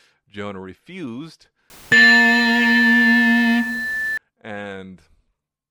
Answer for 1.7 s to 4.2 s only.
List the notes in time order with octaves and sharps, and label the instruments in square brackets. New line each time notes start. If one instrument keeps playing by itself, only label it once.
[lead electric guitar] A#3 [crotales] A6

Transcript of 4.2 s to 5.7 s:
and